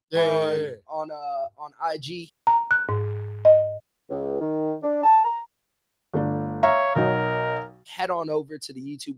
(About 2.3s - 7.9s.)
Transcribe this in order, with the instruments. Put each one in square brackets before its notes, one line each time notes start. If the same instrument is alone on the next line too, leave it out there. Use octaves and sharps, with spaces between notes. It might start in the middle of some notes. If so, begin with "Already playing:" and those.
[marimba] A#5
F#6
G#2
D#5
[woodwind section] C#2
D#3
D4
A5
A#5
[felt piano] G1 A3 D4
[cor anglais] C#5 [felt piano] E5 F5 A#5
[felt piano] B1 F#3 D#4 [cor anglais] A#4